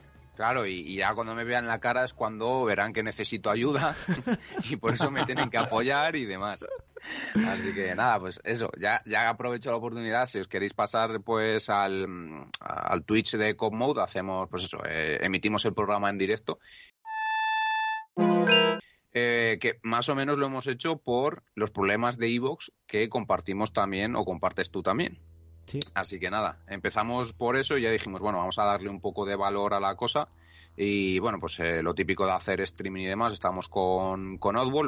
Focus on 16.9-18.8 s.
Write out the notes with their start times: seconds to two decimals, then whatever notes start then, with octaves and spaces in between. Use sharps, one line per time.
17.08 A5
18.17 F3 G#3 F4 B4
18.47 E4 A#4 G6 D#7 F7